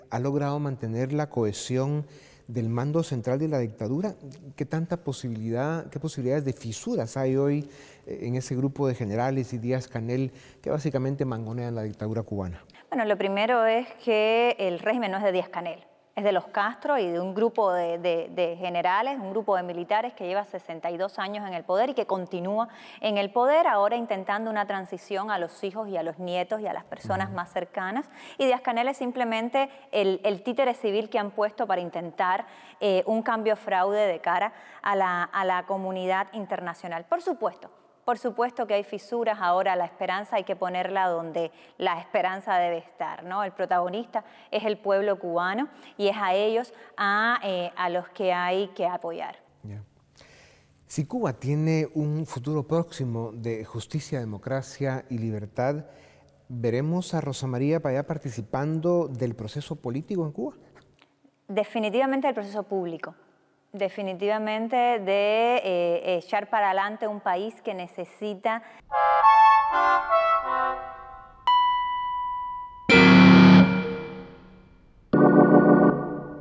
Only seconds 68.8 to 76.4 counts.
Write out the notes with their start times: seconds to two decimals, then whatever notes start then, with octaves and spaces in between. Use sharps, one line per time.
68.93 C5 D5 E5 F5 G#5
69.23 A5 C#6
69.72 D4 F4 G4 F5 G5 A5
70.09 E5 C#6
70.44 C4 F#4 B4
71.47 B5
72.90 F#3 C4 A#4 D7
75.13 D3 F3 G#3 B3 D4 F#4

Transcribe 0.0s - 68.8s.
¿Ha logrado mantener la cohesión del mando central de la dictadura. ¿Qué tanta posibilidad, qué posibilidades de fisuras hay hoy eh, en ese grupo de generales y Díaz Canel que básicamente mangonean la dictadura cubana? Bueno, lo primero es que el régimen no es de Díaz Canel es de los Castro y de un grupo de, generales, un grupo de militares que lleva 62 años en el poder y que continúa en el poder, ahora intentando una transición a los hijos y a los nietos y a las personas más cercanas. Y Díaz Canel es simplemente el, títere civil que han puesto para intentar eh, un cambio fraude de cara a la, a la comunidad internacional. Por supuesto, por supuesto que hay fisuras, ahora la esperanza hay que ponerla donde la esperanza debe estar, ¿no? El protagonista es el pueblo cubano y es a ellos a, eh, los que hay que apoyar. Si Cuba tiene un futuro próximo de justicia, democracia y libertad, ¿veremos a Rosa María Payá participando del proceso político en Cuba? Definitivamente el proceso público definitivamente de eh, echar para adelante un país que necesita,